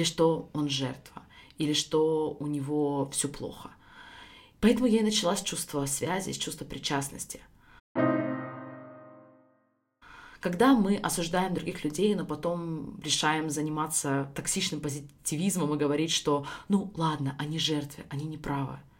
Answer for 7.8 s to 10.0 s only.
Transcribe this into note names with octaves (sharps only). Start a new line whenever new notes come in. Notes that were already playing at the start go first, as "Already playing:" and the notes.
A2 C3 D#4 C5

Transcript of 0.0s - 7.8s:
что он жертва, или что у него все плохо. Поэтому я и начала с чувства связи, с чувства причастности.